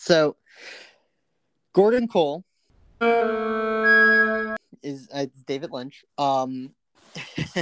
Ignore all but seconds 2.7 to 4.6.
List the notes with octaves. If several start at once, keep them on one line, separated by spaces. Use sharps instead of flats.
A#3
A3
G#6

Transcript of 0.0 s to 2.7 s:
So, Gordon Cole